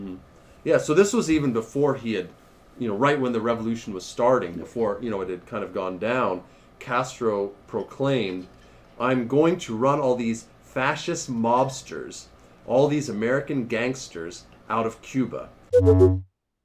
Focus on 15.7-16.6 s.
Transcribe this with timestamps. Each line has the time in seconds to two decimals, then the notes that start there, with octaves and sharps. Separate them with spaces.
15.73 F#2 B4
15.86 A4
16.00 F#4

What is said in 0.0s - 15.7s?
Yeah, so this was even before he had, you know, right when the revolution was starting, before, you know, it had kind of gone down, Castro proclaimed, I'm going to run all these fascist mobsters, all these American gangsters out of Cuba.